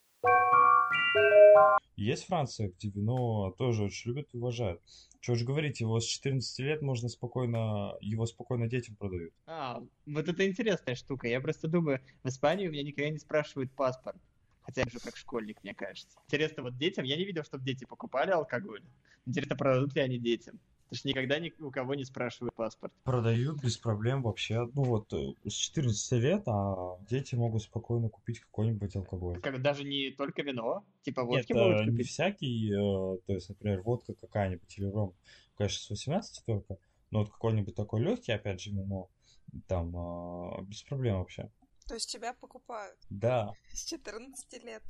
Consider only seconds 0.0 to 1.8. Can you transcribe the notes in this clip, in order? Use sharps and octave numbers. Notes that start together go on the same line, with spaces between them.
B4 F#5 C#6 G6 D7
C#6 D6 F6
F6 B6 D7 F7
G#4 E5 G6 D7 E7
D#5
G5 C6 D6 F6